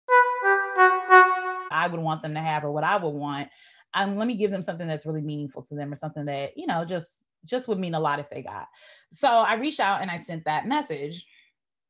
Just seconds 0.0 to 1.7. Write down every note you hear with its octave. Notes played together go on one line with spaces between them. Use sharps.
B4
G4
F#4
F#4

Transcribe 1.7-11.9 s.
I would want them to have or what I would want, um, let me give them something that's really meaningful to them or something that you know just just would mean a lot if they got. So I reached out and I sent that message